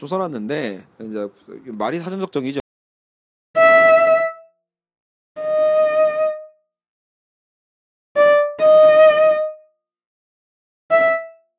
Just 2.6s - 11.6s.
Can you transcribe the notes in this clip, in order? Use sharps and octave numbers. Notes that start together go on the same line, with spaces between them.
E5
D#5
D5
D#5
E5